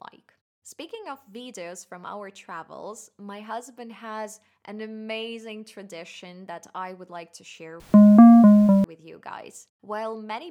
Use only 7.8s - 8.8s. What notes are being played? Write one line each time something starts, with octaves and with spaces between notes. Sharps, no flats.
G#3
A#3
G#3
G3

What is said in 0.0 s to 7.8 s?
like. Speaking of videos from our travels, my husband has an amazing tradition that I would like to share